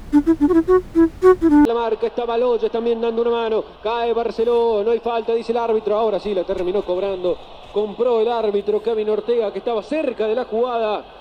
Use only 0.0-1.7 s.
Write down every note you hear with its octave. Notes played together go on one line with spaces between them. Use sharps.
D4
E4
D4
F#4
E4
F#4
E4
F#4
E4
D4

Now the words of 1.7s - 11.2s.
la marca, está Baloyes también dando una mano. Cae Barceló, no hay falta, dice el árbitro. Ahora sí la terminó cobrando. Compró el árbitro Kevin Ortega que estaba cerca de la jugada.